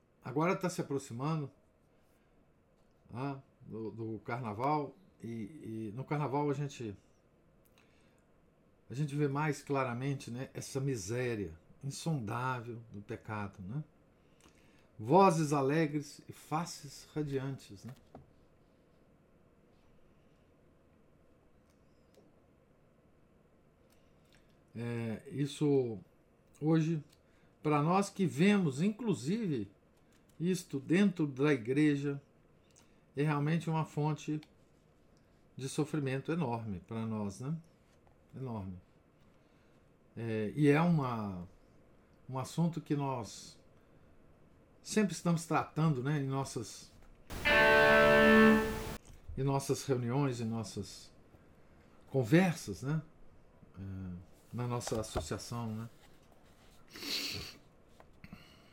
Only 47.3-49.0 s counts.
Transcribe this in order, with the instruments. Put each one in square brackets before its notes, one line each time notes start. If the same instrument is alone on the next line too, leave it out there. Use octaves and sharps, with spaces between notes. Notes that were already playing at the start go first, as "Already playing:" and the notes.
[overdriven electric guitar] A3 D4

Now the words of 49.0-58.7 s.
em nossas reuniões, em nossas conversas, né? É, na nossa associação, né?